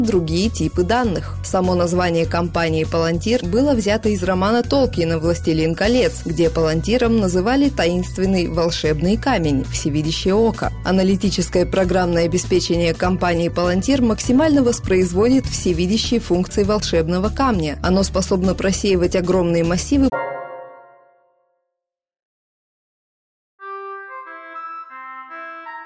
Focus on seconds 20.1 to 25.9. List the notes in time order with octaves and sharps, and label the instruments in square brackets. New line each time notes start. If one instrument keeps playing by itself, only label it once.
[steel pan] C5 C#5 F5 A#5
[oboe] G4
C5
E4
E6
C4
E4
A#5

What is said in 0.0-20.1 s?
другие типы данных. Само название компании Palantir было взято из романа Толкина «Властелин колец», где Палантиром называли таинственный волшебный камень– всевидящее око. Аналитическое программное обеспечение компании Palantir максимально воспроизводит всевидящие функции волшебного камня, камня. Оно способно просеивать огромные массивы